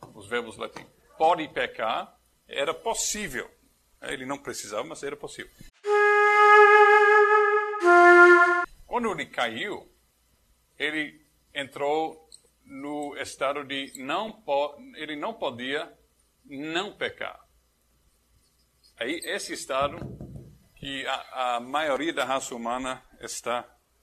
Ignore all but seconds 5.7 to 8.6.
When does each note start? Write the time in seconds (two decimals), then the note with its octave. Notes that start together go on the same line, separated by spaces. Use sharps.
5.85 G#4
7.82 F4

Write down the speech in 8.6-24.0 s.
Quando ele caiu, ele entrou no estado de não ele não podia não pecar. Aí esse estado que a, a maioria da raça humana está